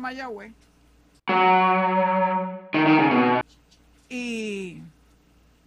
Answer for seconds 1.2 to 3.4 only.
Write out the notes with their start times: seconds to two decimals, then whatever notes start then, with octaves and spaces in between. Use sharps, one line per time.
1.29 F#3
2.74 D#3
2.87 D#3
2.99 C#3
3.11 B2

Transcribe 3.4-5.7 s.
y,